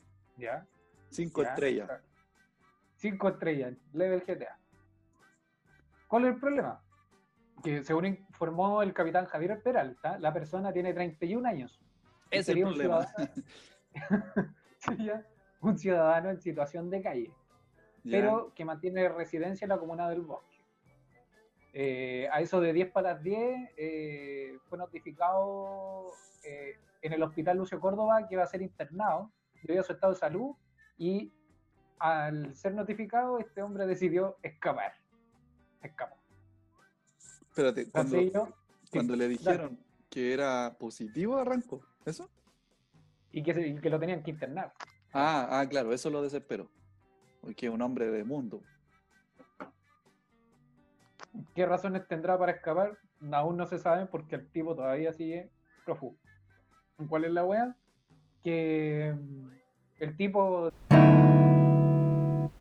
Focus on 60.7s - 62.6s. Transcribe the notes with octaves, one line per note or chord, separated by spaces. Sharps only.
D3 F#3 A3 B3 D#4 E4